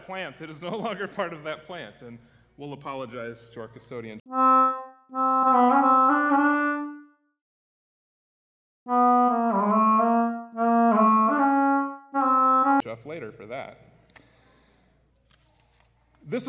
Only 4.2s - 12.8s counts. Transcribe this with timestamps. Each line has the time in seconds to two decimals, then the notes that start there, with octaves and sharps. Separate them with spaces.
4.28 C4
5.12 C4
5.44 C4
5.53 B3
5.72 C#4
5.82 C4
6.09 D4
6.31 C#4
6.37 D4
8.88 B3
9.30 A#3
9.53 G3
9.62 G#3
9.71 A3
9.99 A#3
10.55 A#3
10.92 G#3
10.97 A3
11.30 D4
11.39 C#4
12.14 C#4
12.23 C4
12.64 C#4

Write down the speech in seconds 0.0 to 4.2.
plant that is no longer part of that plant. And we'll apologize to our custodian,